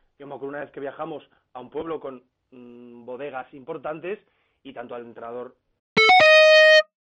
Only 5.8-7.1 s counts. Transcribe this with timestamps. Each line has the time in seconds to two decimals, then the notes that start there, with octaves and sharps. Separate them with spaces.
5.98 A4
6.09 F#5
6.21 D#5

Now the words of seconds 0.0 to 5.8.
Yo me acuerdo una vez que viajamos a un pueblo con mm, bodegas importantes y tanto al entrenador,